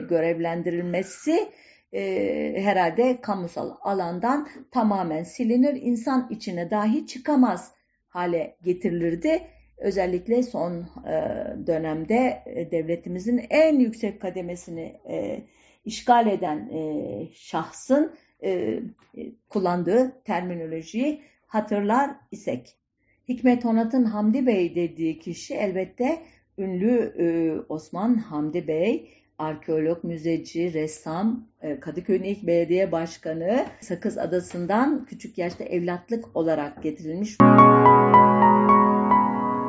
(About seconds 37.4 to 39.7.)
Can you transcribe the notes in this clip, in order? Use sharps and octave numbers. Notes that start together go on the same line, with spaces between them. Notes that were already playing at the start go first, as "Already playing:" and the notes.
Already playing: B2 G#3 C#4 C#6
C#6
B5
B5
A#5
C#6
B5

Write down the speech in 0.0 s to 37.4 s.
görevlendirilmesi e, herhalde kamusal alandan tamamen silinir, insan içine dahi çıkamaz hale getirilirdi. Özellikle son e, dönemde e, devletimizin en yüksek kademesini e, işgal eden e, şahsın e, kullandığı terminolojiyi hatırlar isek. Hikmet Onat'ın Hamdi Bey dediği kişi elbette ünlü e, Osman Hamdi Bey, arkeolog, müzeci, ressam, e, Kadıköy'ün ilk belediye başkanı, Sakız Adası'ndan küçük yaşta evlatlık olarak getirilmiş